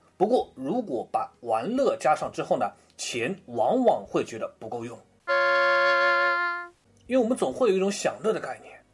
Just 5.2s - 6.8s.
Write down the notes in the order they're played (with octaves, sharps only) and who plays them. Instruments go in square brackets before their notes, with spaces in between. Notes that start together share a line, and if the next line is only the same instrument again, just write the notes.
[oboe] F4 [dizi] C#5